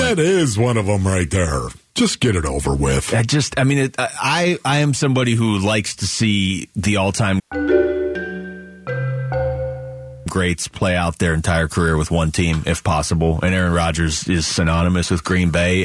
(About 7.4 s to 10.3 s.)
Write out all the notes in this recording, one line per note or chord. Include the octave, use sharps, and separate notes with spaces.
D#2 D4 B4
F4 F#4 A4 B4 D5
F#3 G6
C3 B4 G6
D2 C5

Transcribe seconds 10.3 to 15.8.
greats play out their entire career with one team, if possible. And Aaron Rodgers is synonymous with Green Bay.